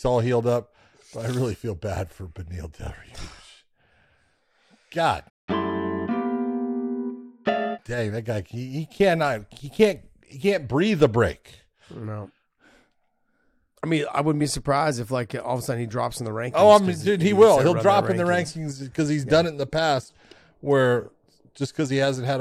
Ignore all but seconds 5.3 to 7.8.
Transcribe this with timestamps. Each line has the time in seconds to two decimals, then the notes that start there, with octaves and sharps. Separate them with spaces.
5.49 F#2 G3 A3 E4 C6
6.09 A#3 B3 G4
7.47 A3 G#4 D5 E5 F5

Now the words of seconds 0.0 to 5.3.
all healed up. But I really feel bad for Beneil Dariush. God